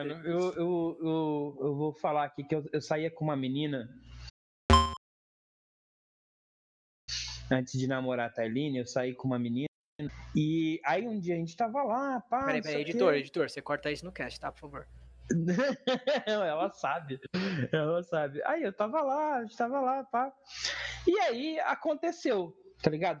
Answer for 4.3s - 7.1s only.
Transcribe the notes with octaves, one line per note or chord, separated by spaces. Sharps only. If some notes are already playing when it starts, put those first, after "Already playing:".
D#2 C6